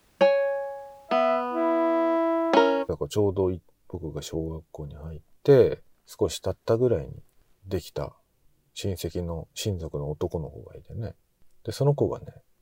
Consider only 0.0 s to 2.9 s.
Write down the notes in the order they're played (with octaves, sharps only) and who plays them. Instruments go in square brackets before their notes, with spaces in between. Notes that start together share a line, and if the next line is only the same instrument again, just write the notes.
[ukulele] C#5 G#5
[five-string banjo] B3 [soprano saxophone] E5
[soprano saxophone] E4
[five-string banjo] C#4 A#4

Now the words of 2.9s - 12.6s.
だからちょうど僕が小学校に入って、少し経ったぐらいにできた親戚の親族の男の子がいてね。で、その子がね、